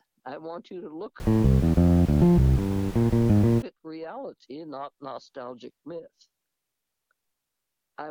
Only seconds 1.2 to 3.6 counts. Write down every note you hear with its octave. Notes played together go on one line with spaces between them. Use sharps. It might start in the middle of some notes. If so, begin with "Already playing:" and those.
A2
C2
E2
F2
D2
F3
C2
G2
A#2
A#2
G#2
A#2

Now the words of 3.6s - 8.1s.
at reality, not nostalgic myth. I